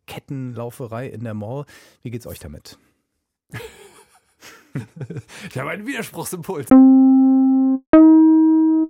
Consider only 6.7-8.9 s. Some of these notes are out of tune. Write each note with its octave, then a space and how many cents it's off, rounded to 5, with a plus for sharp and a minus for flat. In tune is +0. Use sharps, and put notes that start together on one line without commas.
C4 +15
D#4 +35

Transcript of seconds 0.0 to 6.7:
Kettenlauferei in der Mall. Wie geht's euch damit? Ich habe einen Widerspruchsimpuls.